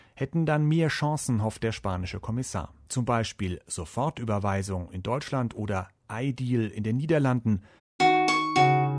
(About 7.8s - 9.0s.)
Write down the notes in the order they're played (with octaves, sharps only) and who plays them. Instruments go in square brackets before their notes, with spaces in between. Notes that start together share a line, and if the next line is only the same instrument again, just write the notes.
[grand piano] D#3 [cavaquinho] F#4
[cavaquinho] C#6
[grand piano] C#3 [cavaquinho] F#4